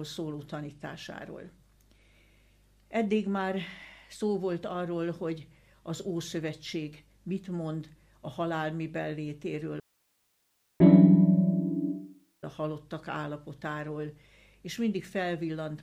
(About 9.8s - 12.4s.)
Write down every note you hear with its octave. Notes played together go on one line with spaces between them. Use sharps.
E3 F#3 G3 C#4 D4 E4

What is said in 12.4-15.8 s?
a halottak állapotáról, és mindig felvillant